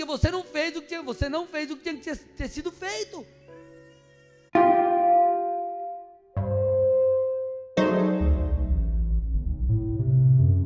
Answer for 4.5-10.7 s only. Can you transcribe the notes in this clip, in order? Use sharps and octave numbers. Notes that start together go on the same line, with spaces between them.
F4 G4
G2 C5
F#3 A3 D#4 G#4 C5 D5
D2
B1
A1
G1
B1
A2
C3
F#2